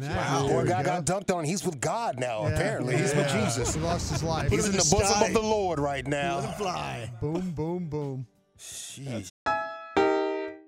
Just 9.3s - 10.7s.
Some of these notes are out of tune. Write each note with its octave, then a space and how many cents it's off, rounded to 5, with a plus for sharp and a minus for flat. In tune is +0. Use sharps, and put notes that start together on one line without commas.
E5 +0 G#5 +25 E6 -10
D#4 +20 G4 +5 A#4 -25